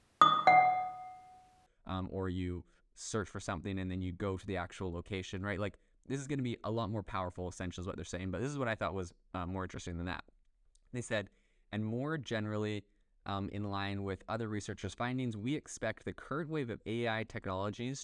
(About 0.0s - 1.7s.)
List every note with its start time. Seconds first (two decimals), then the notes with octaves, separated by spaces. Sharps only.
0.21 D#6
0.47 F#5